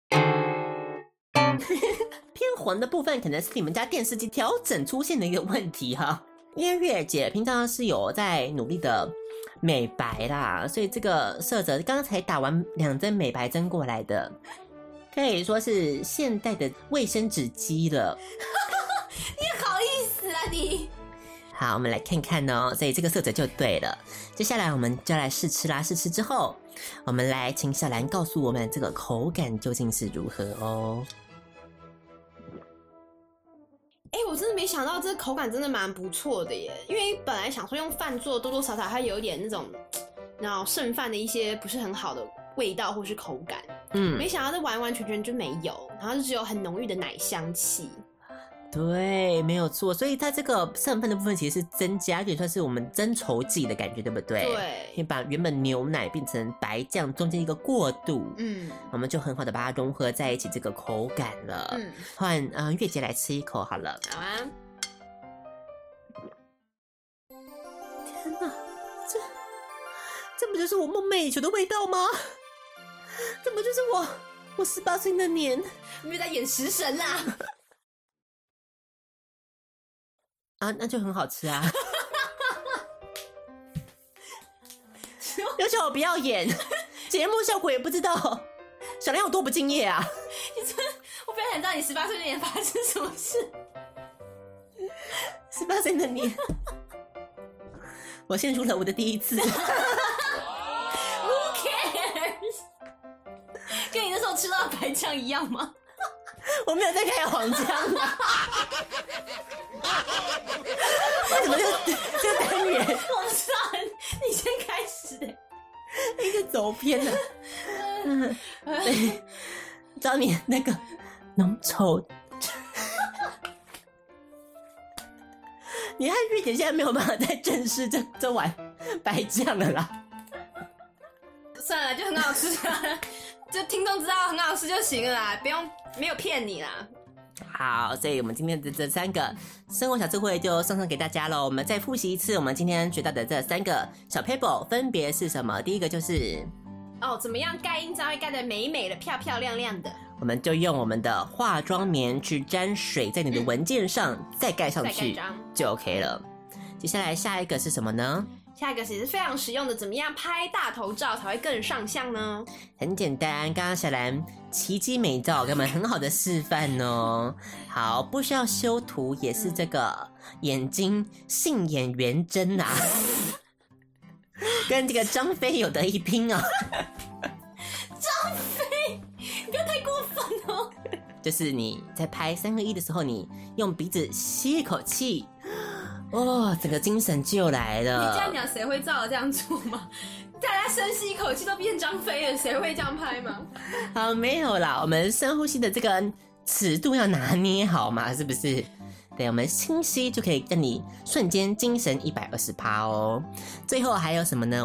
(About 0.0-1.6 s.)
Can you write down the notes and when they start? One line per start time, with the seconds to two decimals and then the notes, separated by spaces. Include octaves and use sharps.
0.12 D3 D#3 F#4 G#4 A4 C5
1.35 C3 C#4 D5 A5